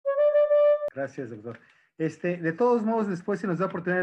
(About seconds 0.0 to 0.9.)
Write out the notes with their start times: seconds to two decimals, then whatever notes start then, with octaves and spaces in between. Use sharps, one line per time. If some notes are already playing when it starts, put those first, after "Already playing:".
0.06 C#5
0.17 D5
0.33 D5
0.50 D5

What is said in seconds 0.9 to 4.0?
Gracias, doctor. Este, de todos modos, después, si nos da oportunidad